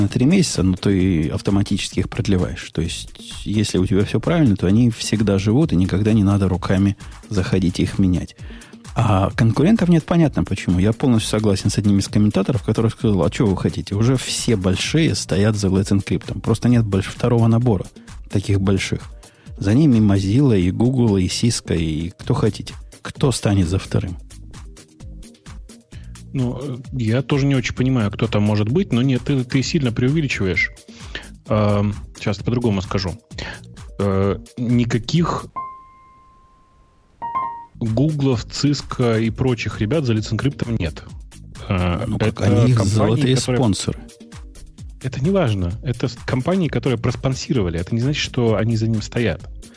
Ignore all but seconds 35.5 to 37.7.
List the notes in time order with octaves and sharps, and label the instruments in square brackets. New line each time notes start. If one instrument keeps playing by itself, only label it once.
[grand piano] C6
A#5
C6
A#5